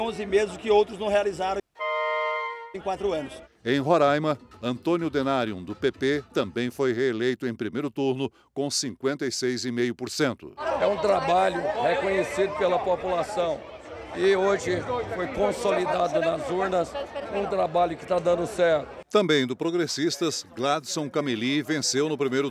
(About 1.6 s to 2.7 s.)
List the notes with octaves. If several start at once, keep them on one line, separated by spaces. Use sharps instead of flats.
A#4 D#5 C6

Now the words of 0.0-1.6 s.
11 meses o que outros não realizaram